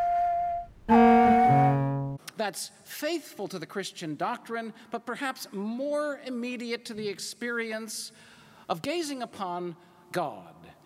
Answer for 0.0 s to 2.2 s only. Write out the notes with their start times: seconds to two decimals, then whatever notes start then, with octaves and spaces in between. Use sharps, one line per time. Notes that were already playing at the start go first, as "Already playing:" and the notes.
Already playing: F5
0.90 A#3 F#5 A5
1.45 C#3